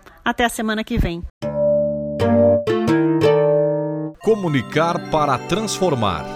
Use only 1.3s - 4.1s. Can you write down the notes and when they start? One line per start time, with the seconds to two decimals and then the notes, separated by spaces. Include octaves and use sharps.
1.42 D2
2.20 G2 A#3
2.67 A3 F4
2.88 D#3 E4
3.21 D#3 A4 D5